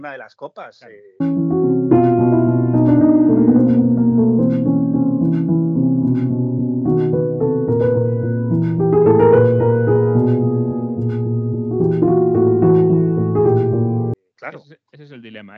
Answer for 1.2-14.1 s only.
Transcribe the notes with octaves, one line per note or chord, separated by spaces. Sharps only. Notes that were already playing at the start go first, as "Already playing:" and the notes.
Already playing: E3 C#4
E3
F#4
C3
B2 F4
B2
E4
B2
B2 D#4
D4
B2 D#4
B2 A3
A#3
B3
B2 C4
A#3
B3
B2
A#3
B2
A3
E3 C4
E3 C#4
C3 C#4
E3
E3
C3
B2
B2
B2
D#3 F#4
D#3 B4
C3 A4
A#2 A#4
B4
A#2 A#4
A#2
E3
E3 G4
G#4
A2 A4
A#4
A#2 B4
A#2 A#4
A#2 G#4
B2
B2
B2
A#2
A#2
A#2
F#4
E3 G4
F4
E3 F#4
A2 F#4
E3 F#4
E3
A2
G#4
A#2 G4
A#2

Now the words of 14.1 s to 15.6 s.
claro. Ese, ese es el dilema.